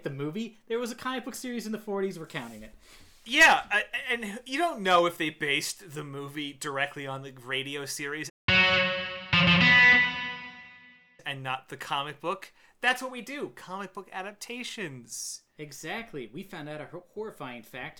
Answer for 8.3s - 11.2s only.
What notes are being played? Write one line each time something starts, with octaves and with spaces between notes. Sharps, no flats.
F#3
F3
F3
B3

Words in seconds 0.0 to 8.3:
the movie. There was a comic book series in the '40s. We're counting it." Yeah, and you don't know if they based the movie directly on the radio series